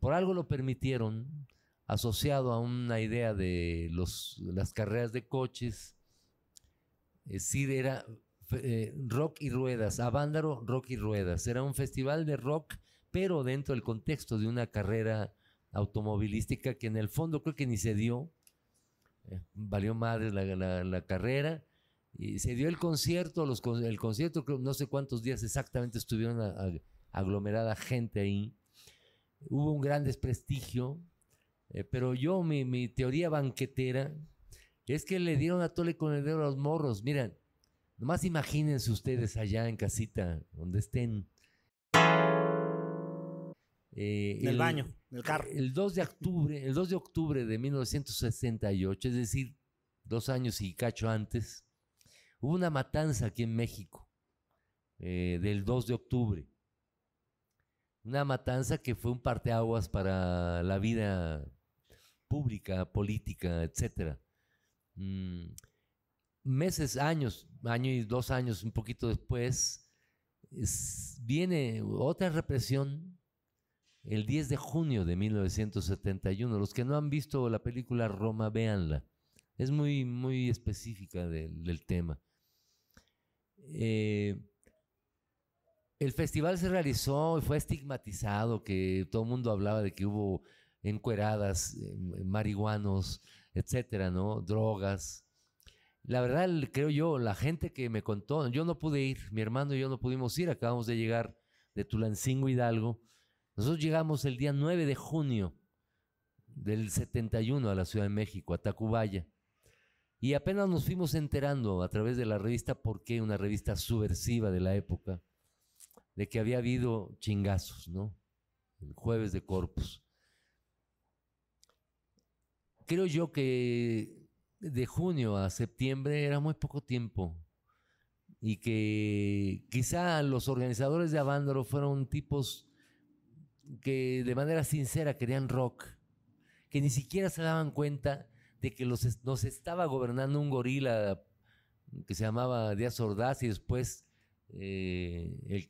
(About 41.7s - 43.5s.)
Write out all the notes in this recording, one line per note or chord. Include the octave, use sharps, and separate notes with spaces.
E3 F#3 C#4 F4 G#4 A4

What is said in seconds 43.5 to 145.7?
Eh, en el, baño, en el carro. El 2 de octubre, el 2 de octubre de 1968, es decir, dos años y cacho antes, hubo una matanza aquí en México, eh, del 2 de octubre. Una matanza que fue un parteaguas para la vida pública, política, etc meses, años, año y dos años, un poquito después, viene otra represión el 10 de junio de 1971. Los que no han visto la película Roma, véanla. Es muy, muy específica del tema. Eh, el festival se realizó y fue estigmatizado, que todo el mundo hablaba de que hubo encueradas, eh, marihuanos, etcétera, ¿no? Drogas. La verdad, creo yo, la gente que me contó, yo no pude ir, mi hermano y yo no pudimos ir, acabamos de llegar de Tulancingo Hidalgo. Nosotros llegamos el día 9 de junio del 71 a la Ciudad de México, a Tacubaya. Y apenas nos fuimos enterando a través de la revista Por qué, una revista subversiva de la época, de que había habido chingazos, ¿no? El jueves de Corpus. Creo yo que de junio a septiembre era muy poco tiempo y que quizá los organizadores de Avándaro fueron tipos que de manera sincera querían rock, que ni siquiera se daban cuenta de que los, nos estaba gobernando un gorila que se llamaba Díaz Ordaz y después eh,